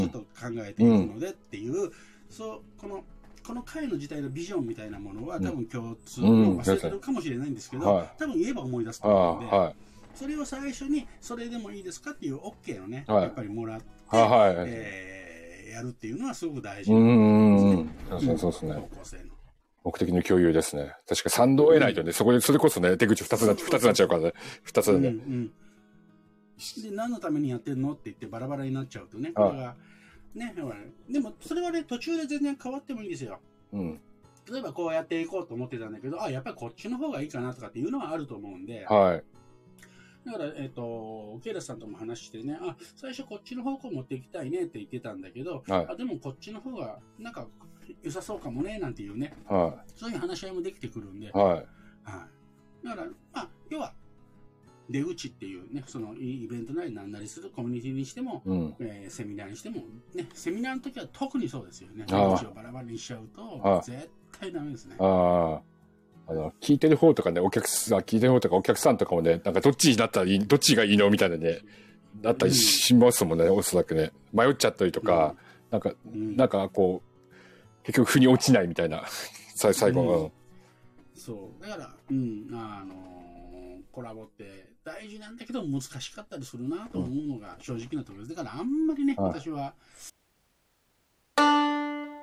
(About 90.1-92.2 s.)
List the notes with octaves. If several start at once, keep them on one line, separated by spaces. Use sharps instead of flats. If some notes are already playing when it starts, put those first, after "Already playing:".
D4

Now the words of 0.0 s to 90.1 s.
ちょっと考えていくのでっていう、そう、この、この会の自体のビジョンみたいなものは多分共通、うん忘れてるかもしれないんですけど、はい多分言えば思い出すとあ思うんで、あ、はい。それを最初に、それでもいいですかっていう OK をね、はいやっぱりもらって、はいはい。えーやるっていうのはすごく大事うんなうんうん。そうそうですね。方向性の。目的の共有ですね。確か賛同を得ないとね、そこで、それこそね、出口二つな、二つになっちゃうからね。二つうんでね。うん、で何のためにやってるのって言ってバラバラになっちゃうとね、はいこれが、ね、でもそれはね、途中で全然変わってもいいんですよ。うん。例えばこうやっていこうと思ってたんだけど、あ、やっぱりこっちの方がいいかなとかっていうのはあると思うんで、はい。だから、えっ、と、ケイラさんとも話してね、あ、最初こっちの方向持っていきたいねって言ってたんだけど、はいあでもこっちの方がなんか良さそうかもねなんていうね、はそういう話し合いもできてくるんで、い。はい。はい。だから、まあ、要は、出口っていうね、そのイイベントなりなんなりするコミュニティにしても、うん。えーセミナーにしても、ね、セミナーの時は特にそうですよね。出口をバラバラにしちゃうとは、い絶対ダメですね。ああ。あの、聞いてる方とかね、お客さん、聞いてる方とかお客さんとかもね、なんかどっちになったらいい、どっちがいいのみたいなね、なったりしますもんね、おそらくね。迷っちゃったりとか、なんか、うんなんかこう、結局腑に落ちないみたいな、最最後の。そう。だから、うん、あのーコラボって大事なんだけど難しかったりするなと思うのが正直なところです。だからあんまりね、はい私は、